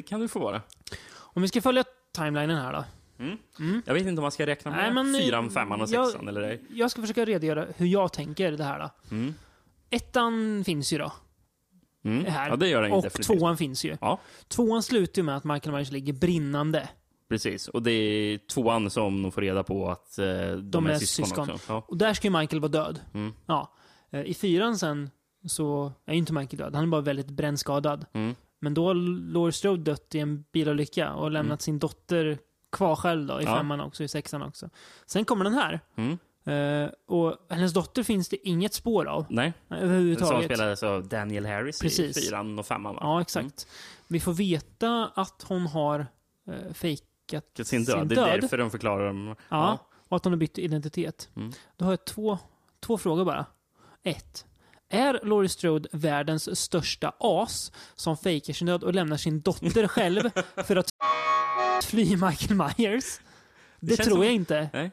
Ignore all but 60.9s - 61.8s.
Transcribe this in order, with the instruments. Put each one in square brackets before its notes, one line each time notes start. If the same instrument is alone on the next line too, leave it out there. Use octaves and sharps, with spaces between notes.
[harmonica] D#5 G#5 C#6
F#4 D#5 G#5